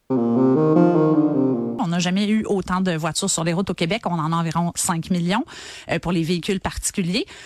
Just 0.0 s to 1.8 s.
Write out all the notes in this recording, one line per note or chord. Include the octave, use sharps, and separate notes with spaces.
C3
A#2
C3
D#3
F3
D#3
D3
C3
A#2